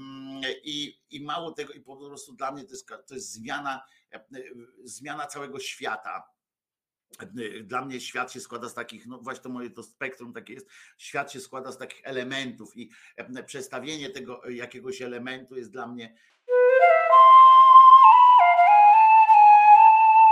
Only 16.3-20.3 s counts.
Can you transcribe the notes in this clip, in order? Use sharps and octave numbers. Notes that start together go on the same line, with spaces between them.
B4
C5
F5
E5
C6
A5
B5
F5
F5
G#5
A5
A5
G#5
A5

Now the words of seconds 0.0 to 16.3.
I, I mało tego, i po prostu dla mnie to jest, to jest zmiana, zmiana całego świata dla mnie świat się składa z takich, no właśnie to moje to spektrum takie jest, świat się składa z takich elementów i e, przestawienie tego jakiegoś elementu jest dla mnie